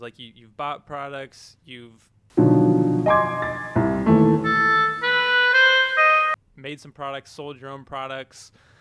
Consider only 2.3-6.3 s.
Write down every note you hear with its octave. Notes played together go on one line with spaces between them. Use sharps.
B2 D3 D#3 F3 F#3
D#5 G#5 C6 D6 G#6
A6
C2
D#2 E3 A3
A4
B4
C5
D#5